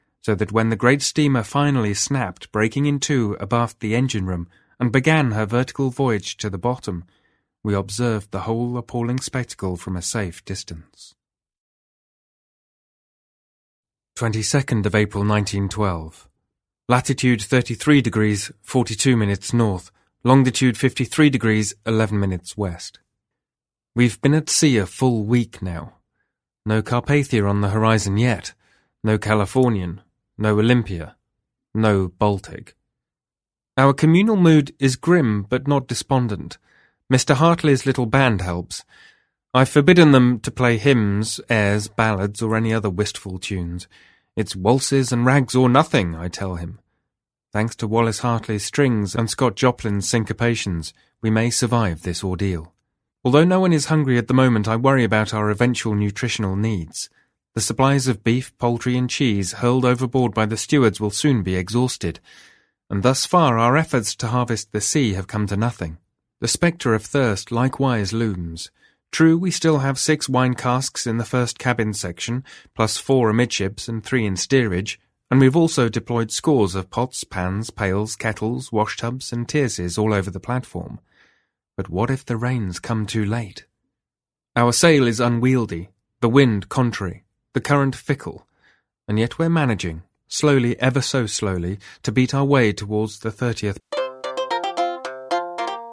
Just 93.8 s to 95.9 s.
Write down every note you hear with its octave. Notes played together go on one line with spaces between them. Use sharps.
D5
C3 C5
C3 D5
C5
F3 A#4
G4
C4 F4
C3
F3 F4
A#3 F4
G4